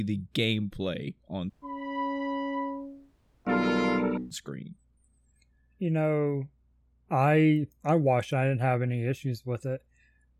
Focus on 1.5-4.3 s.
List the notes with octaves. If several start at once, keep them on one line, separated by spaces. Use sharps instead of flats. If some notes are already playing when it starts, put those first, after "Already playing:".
C#4 B5
B1 D#3 G3 F4 A4 A#4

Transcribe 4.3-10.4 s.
screen. you know, I I watched. I didn't have any issues with it.